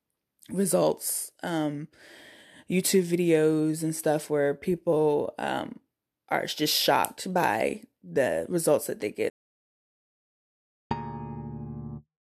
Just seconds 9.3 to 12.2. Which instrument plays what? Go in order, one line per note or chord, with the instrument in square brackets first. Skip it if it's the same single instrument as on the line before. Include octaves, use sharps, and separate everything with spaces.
[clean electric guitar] D2 A#2 G#4 A#5